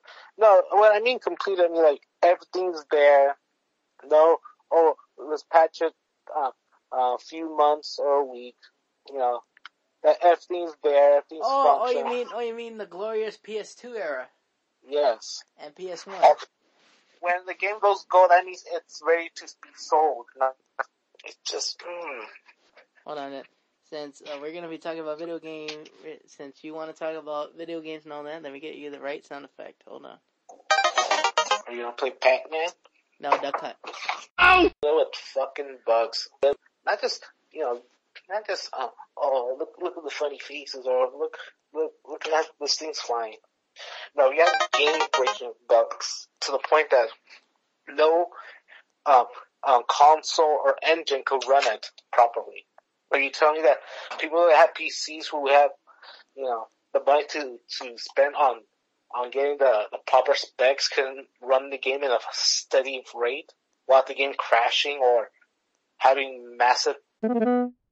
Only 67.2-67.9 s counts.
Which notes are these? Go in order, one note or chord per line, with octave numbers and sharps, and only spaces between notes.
A3
B3
A#3
A3
B3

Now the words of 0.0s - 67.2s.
No, when I mean completed, I mean like everything's there. No, oh, let's patch it uh, a few months or a week. You know, that everything's there, everything's Oh, oh, you mean oh, you mean the glorious PS2 era Yes. and PS1. When the game goes gold, that means it's ready to be sold. Not, it's just, mm. Hold on, it. Since uh, we're gonna be talking about video game, since you want to talk about video games and all that, let me get you the right sound effect. Hold on. Are you gonna play Pac-Man? No, duck hunt. Deal with fucking bugs. Not just, you know, not just, uh, oh, look, look at the funny faces, or look, look, look at this thing's flying. No, you have game-breaking bugs to the point that no, um, um, console or engine could run it properly. Are you telling me that people that have PCs who have, you know, the money to, to spend on, on getting the, the proper specs can run the game in a steady rate without the game crashing or having massive